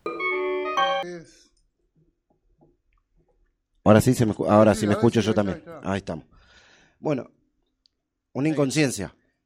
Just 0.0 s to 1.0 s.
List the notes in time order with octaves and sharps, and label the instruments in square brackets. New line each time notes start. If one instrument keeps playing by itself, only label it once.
[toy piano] A4
[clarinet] F#4 [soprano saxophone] C#6
[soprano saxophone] D4
D#5
[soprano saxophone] C#5 [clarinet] G5 [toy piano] C#6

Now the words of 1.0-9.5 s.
sí. Es- Ahora sí, se me, ahora Sí, sí me escucho yo también. está, ahí está. Ahí estamos. Bueno, una inconsciencia.